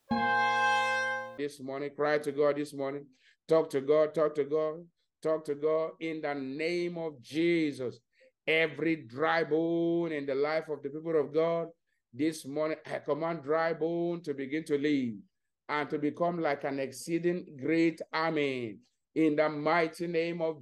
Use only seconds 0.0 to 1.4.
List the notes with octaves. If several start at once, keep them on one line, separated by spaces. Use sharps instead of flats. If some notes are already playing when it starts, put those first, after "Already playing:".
A#3 C5 G#5